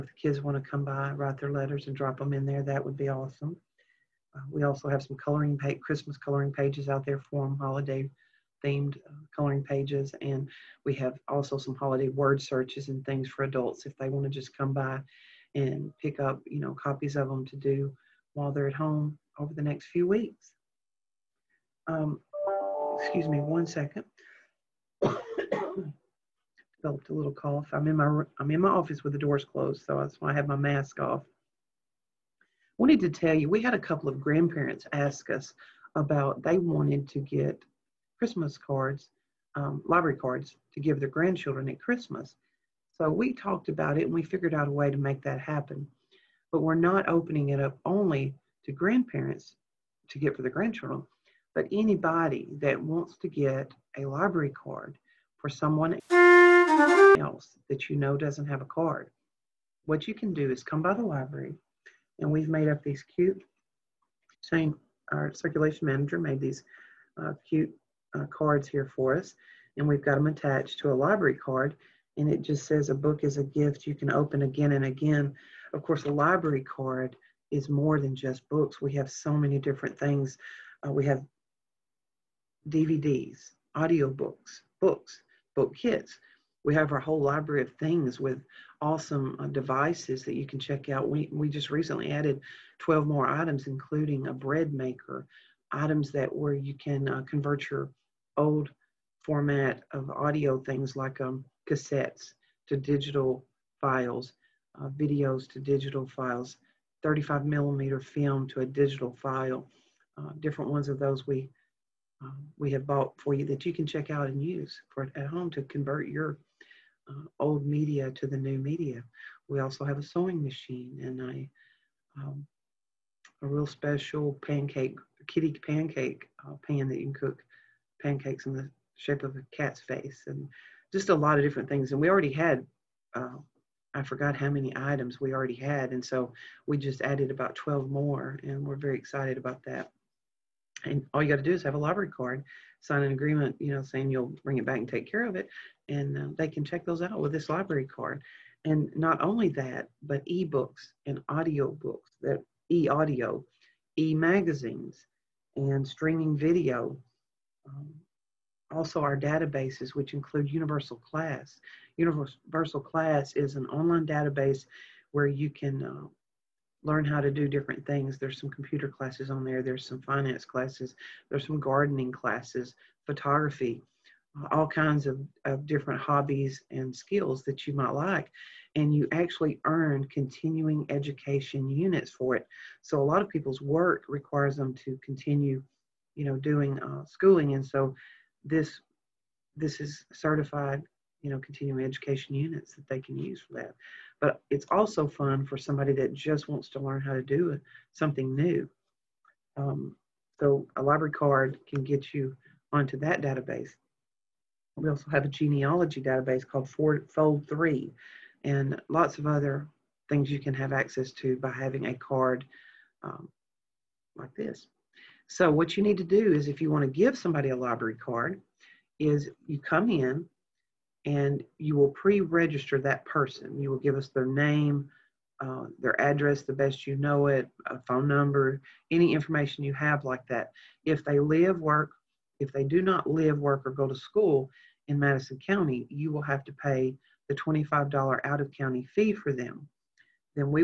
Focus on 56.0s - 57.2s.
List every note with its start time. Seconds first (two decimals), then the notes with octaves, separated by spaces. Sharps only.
56.11 F4
56.67 D#4
56.77 D4
56.87 F4
56.96 G4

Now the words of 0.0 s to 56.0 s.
if the kids want to come by write their letters and drop them in there that would be awesome we also have some coloring pa- Christmas coloring pages out there for them, holiday themed uh, coloring pages, and we have also some holiday word searches and things for adults if they want to just come by and pick up, you know, copies of them to do while they're at home over the next few weeks. Um, excuse me, one second. Developed a little cough. I'm in my I'm in my office with the doors closed, so that's why I have my mask off wanted to tell you we had a couple of grandparents ask us about they wanted to get Christmas cards, um, library cards to give their grandchildren at Christmas. So we talked about it and we figured out a way to make that happen. But we're not opening it up only to grandparents to get for the grandchildren, but anybody that wants to get a library card for someone